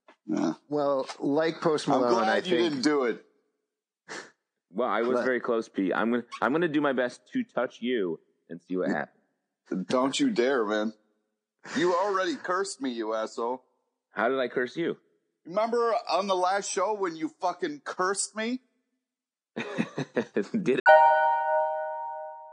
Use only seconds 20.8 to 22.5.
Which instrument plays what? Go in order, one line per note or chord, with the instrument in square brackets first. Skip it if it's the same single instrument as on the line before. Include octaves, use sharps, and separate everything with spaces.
[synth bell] D#5 G5 A#5 F#6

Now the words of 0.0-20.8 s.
Yeah. well, like Post I'm Malone, glad I you think. didn't do it. Well, I was But- very close, Pete. I'm gonna I'm gonna do my best to touch you and see what happens. Don't you dare, man. You already cursed me, you asshole. How did I curse you? Remember on the last show when you fucking cursed me? did